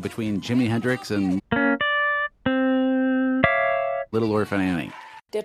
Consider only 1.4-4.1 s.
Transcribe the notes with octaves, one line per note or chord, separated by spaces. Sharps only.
A#3 C#4
D5
C4
C#5 E5 F5 D6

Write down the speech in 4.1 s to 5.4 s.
Little Orphan Annie. der